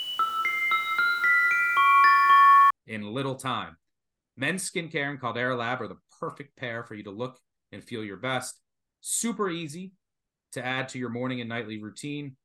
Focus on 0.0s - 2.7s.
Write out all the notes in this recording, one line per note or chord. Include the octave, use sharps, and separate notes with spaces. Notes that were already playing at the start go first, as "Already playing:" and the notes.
Already playing: F#7
E6
C7
E6
F6
B6
D7
C#6
A6
C#6